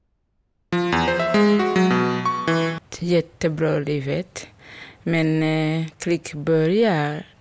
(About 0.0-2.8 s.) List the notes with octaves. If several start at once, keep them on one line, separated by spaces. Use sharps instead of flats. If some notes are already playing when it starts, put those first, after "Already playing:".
F3
E2
C5
E5
G#3
F#4
F#3
B2
C#6
E3